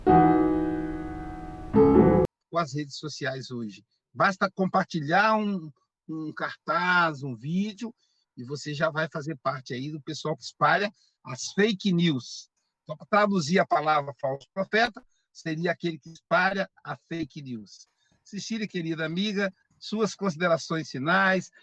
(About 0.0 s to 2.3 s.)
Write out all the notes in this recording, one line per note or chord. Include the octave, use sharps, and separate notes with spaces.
E3 D#4 F#4
C#2 A4
D#1 E3 F#3